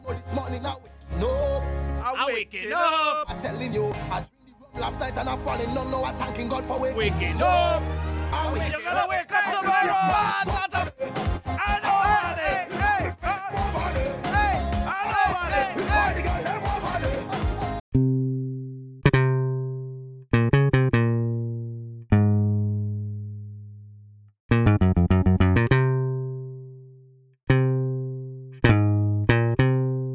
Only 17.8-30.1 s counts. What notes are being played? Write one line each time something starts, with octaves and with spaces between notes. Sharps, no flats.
C3
C#3
C3
A#2
C#3
C3
A#2
G#2
A#2
G#2
F#2
F2
F#2
F#2
F#2
A#2
C3
C3
A#2
G#2
A#2
C3